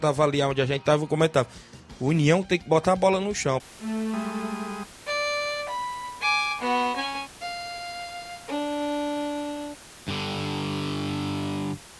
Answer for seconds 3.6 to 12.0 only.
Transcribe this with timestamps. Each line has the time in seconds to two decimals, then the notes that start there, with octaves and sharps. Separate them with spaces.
3.79 A3
4.13 G3 G#3 D#6
5.07 D5
5.69 B5
6.21 G#5 D6
6.60 B3 F#4
6.96 C#4 G#5
7.41 F5
8.48 D4
10.08 G2 D3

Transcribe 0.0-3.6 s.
tava ali onde a gente tava, eu comentava. O União tem que botar a bola no chão.